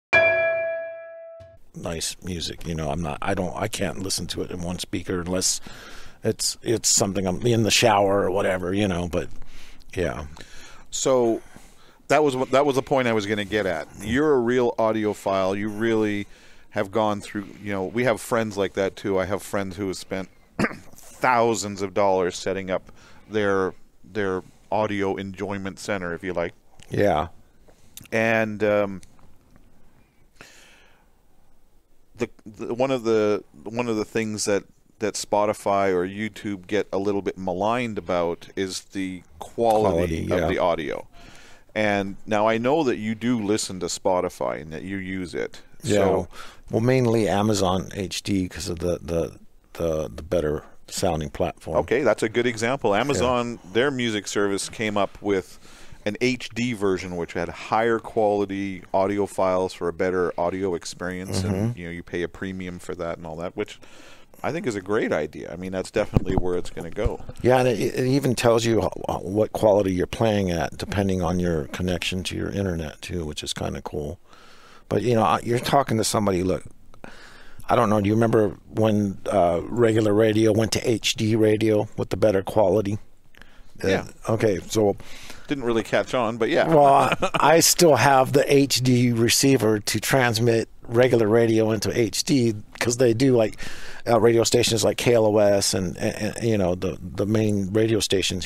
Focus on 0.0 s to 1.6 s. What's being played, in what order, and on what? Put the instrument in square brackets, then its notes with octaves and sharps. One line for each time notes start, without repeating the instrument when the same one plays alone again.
[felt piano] E5 G#6 D7